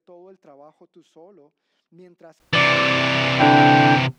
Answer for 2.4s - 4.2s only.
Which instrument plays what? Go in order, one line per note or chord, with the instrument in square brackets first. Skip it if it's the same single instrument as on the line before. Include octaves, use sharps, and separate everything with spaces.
[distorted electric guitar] C3 E3 [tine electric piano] D5 A6
[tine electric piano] D3 D4 E4 [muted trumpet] G5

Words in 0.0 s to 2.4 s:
todo el trabajo tú solo, mientras